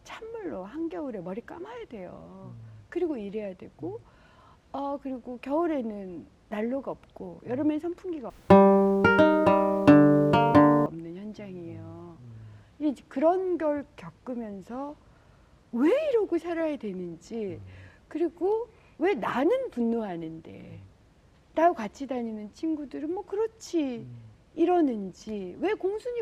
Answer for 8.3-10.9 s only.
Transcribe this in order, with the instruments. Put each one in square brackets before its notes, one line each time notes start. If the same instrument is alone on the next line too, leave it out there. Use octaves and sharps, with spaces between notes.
[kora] G3
A#4
D#4
G3
D3
A#3
D3